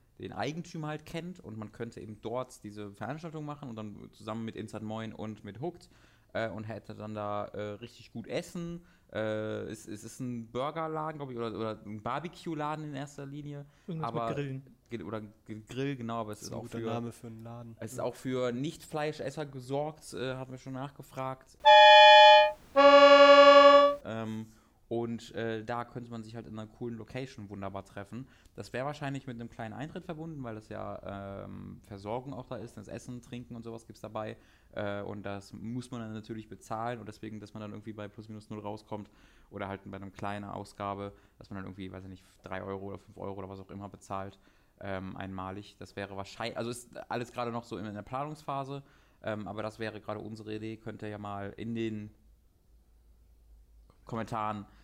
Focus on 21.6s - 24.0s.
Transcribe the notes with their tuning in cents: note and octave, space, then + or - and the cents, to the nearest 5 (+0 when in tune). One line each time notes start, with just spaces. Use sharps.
D#5 -35 G#5 +40
C#4 +20 D5 -45